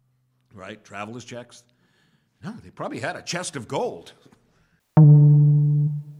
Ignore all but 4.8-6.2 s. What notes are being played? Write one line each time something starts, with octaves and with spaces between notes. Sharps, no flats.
D#3
D3